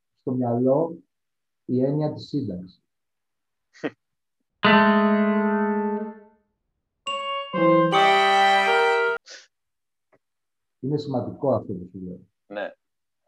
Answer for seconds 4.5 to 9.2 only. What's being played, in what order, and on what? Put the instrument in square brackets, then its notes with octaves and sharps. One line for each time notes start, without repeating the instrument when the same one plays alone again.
[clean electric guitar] G#3 A3
[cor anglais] C#5 [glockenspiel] F7
[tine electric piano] E3 F#3 [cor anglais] C5
[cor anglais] G3 [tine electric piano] G4 C#6 [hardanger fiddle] E5 G5 [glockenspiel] D#6 C#7 F#7
[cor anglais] A#4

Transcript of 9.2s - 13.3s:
Είναι σημαντικό αυτό που σου λέω. Ναι.